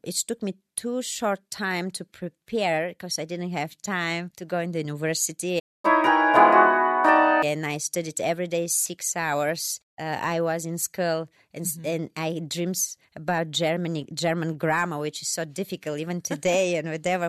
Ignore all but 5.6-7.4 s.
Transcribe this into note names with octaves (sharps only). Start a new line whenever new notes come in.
D#4 E4 C#5 D#5
A#4 B4 G5 G#5
E3 F3 G#3 B3
F#4
D#4 D5 G5 A5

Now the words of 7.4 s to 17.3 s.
and I studied every day six hours uh, I was in school and, mm-hmm. and I dreams about Germany, German grammar, which is so difficult even today and whatever